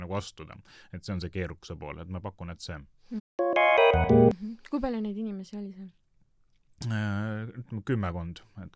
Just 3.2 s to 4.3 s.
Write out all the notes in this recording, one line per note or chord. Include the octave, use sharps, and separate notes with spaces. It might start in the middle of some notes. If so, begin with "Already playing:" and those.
F4 C#5
D#5 F5 G#5 C6 C#6
A#4 C#5 E5 G5 B5 D#6
E2 F#5
A#2 G#3 A#3 G4